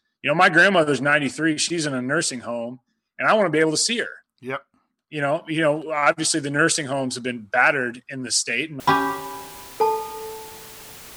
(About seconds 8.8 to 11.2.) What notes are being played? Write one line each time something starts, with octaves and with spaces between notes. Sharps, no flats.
C#4 G4 G#5 B5
A4 A5